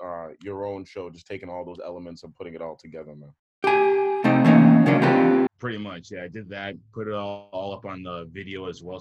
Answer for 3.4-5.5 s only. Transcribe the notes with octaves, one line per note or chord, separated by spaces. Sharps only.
G4 G#5
C3 A3 C4 D#4
E3 A#3 C#4 D#4
C#3 F#3 A#3 C#4 D4
C4 F4 G4 B4